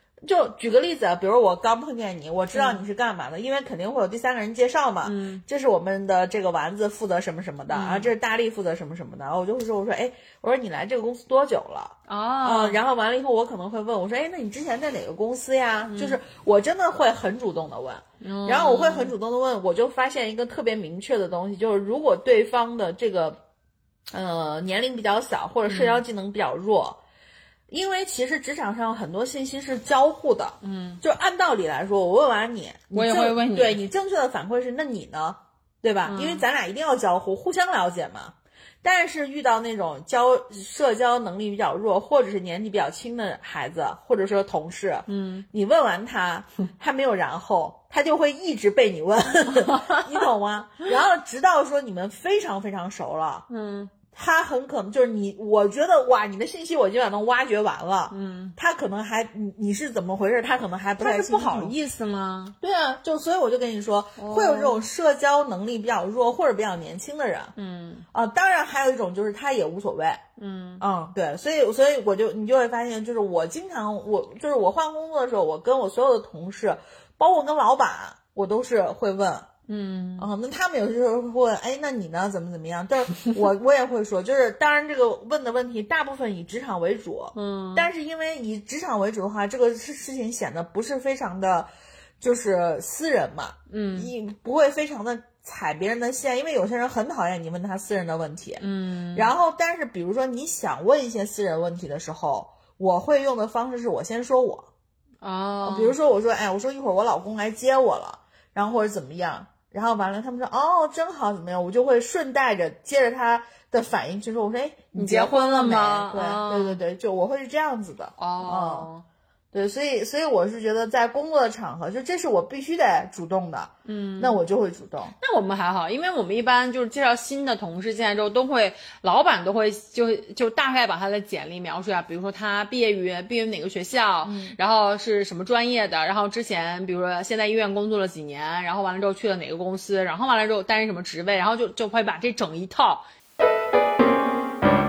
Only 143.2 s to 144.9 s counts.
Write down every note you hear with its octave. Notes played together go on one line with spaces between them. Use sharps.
A4 B4 D#5 E5
G#4 B4 D5
A#3 C4 C#4 G4 G#4
C#2 G3 D4 C#5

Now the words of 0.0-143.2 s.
就举个例子啊，比如我刚碰见你，我知道你是干嘛的，因为肯定会有第三个人介绍嘛。嗯，这是我们的这个丸子负责什么什么的、啊，这是大力负责什么什么的，我就会说，我说，哎，我说你来这个公司多久了？啊、哦，然后完了以后，我可能会问我说，哎，那你之前在哪个公司呀？就是我真的会很主动的问，然后我会很主动的问，我就发现一个特别明确的东西，就是如果对方的这个呃年龄比较小，或者社交技能比较弱。因为其实职场上很多信息是交互的，嗯，就按道理来说，我问完你，你我也会问你对你正确的反馈是，那你呢，对吧？因为咱俩一定要交互，互相了解嘛。但是遇到那种交社交能力比较弱，或者是年纪比较轻的孩子，或者说同事，嗯，你问完他，他没有然后，他就会一直被你问，你懂吗？然后直到说你们非常非常熟了，嗯他很可能就是你，我觉得哇，你的信息我基本上都挖掘完了，嗯，他可能还你你是怎么回事，他可能还不他太清楚。是不好意思吗？对啊，就所以我就跟你说，会有这种社交能力比较弱或者比较年轻的人，嗯。啊，当然还有一种就是他也无所谓，嗯。嗯，对，所以所以我就你就会发现，就是我经常我就是我换工作的时候，我跟我所有的同事，包括跟老板，我都是会问，嗯。啊、那他们有时候会问，哎，那你呢？怎么怎么样？但是我我也会说，就是当然这个问的问题大部分以职场为主，嗯，但是因为以职场为主的话，这个事事情显得不是非常的，就是私人嘛，嗯。你不会非常的踩别人的线，因为有些人很讨厌你问他私人的问题，嗯。然后但是比如说你想问一些私人问题的时候，我会用的方式是我先说我，哦，比如说我说，哎，我说一会儿我老公来接我了，然后或者怎么样，然后完了他们说，哦，真好，怎么样，我就会顺带着接着他的反应去说，我说，哎，你结婚了？吗？对、哦对对对，就我会是这样子的，哦，对，所以所以我是觉得在工作的场合，就这是我必须得主动的，嗯，那我就会主动。那我们还好，因为我们一般就是介绍新的同事进来之后，都会老板都会就就大概把他的简历描述一下，比如说他毕业于毕业于哪个学校，然后是什么专业的，然后之前比如说现在医院工作了几年，然后完了之后去了哪个公司，然后完了之后担任什么职位，然后就就会把这整一套